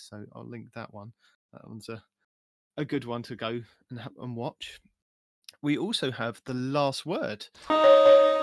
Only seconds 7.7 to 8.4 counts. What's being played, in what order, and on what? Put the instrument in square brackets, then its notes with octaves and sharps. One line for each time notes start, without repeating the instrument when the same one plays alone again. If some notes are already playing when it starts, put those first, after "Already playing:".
Already playing: [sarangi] D#4
[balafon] C#5
C#5